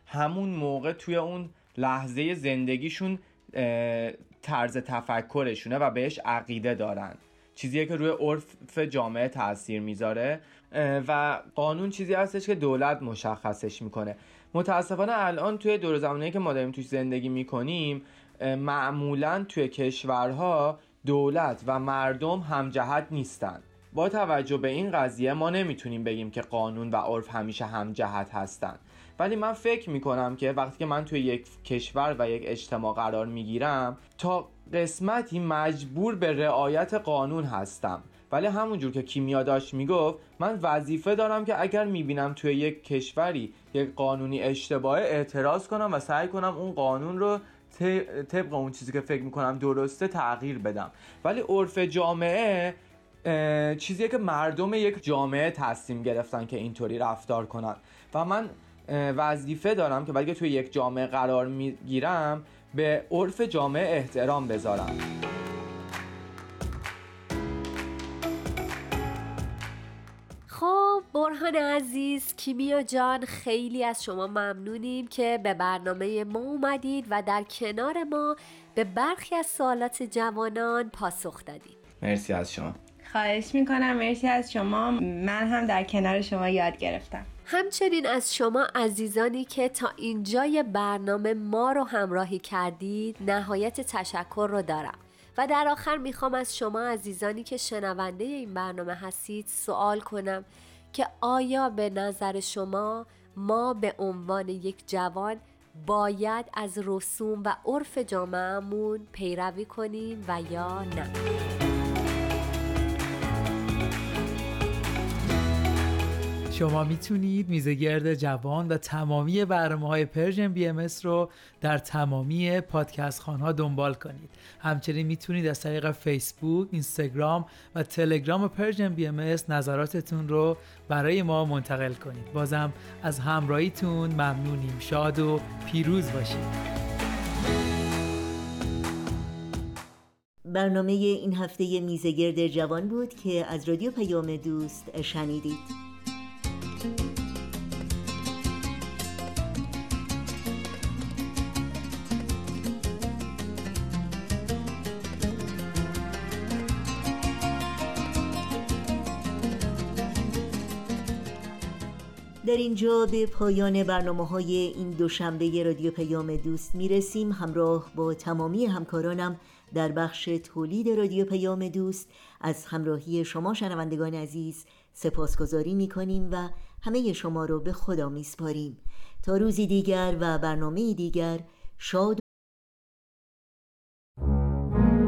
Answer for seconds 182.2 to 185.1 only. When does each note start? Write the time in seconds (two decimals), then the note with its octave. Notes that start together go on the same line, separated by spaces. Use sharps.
184.20 C#2
184.72 A#1 B2 F3 G#3 A#3